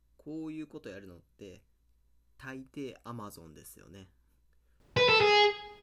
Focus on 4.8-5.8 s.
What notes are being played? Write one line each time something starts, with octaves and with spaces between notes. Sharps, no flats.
B4
A4
G#4